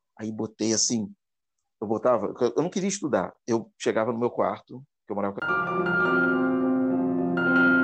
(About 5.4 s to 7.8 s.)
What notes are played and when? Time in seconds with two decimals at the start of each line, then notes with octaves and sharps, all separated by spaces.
5.42 F6
5.48 F3 D6
5.67 D6
5.77 F3
5.86 F6
6.00 D6
6.05 C4 F6
6.33 C4
6.61 C4
6.90 F3
7.18 F3
7.37 F6
7.46 C4
7.56 F6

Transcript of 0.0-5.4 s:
aí botei assim, eu botava, eu não queria estudar, eu chegava no meu quarto, que eu morava com